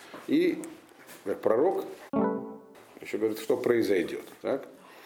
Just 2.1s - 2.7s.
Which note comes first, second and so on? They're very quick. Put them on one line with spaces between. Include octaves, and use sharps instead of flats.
C#4 A3 G3 A4 B4